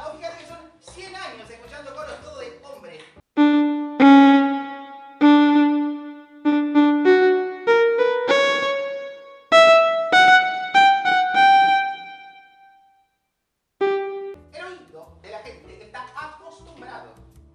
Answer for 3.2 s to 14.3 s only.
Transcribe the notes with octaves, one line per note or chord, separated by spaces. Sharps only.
D4
C#4
D4
D4
D4
F#4
A#4
B4
C#5
E5
F#5
G5
F#5
G5
G4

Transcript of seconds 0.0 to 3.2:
Vos fíjate que son 100 años escuchando coros todo de hombres.